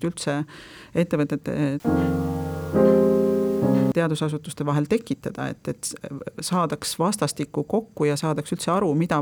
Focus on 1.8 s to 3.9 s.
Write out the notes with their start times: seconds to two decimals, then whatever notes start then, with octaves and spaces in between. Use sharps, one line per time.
1.84 F2 D#3 A#3
2.73 F3 G#3 C4 G4
3.62 C3 G3 C#4 G#4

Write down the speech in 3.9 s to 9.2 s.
teadusasutuste vahel tekitada, et, et saadaks vastastikku kokku ja saadaks üldse aru, mida